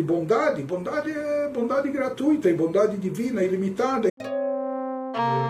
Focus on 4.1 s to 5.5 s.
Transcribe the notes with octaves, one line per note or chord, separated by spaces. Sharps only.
C4 C#5 D#5
C3 A#3 G4 A4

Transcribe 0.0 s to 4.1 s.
bondade, bondade é bondade gratuita e bondade divina, ilimitada,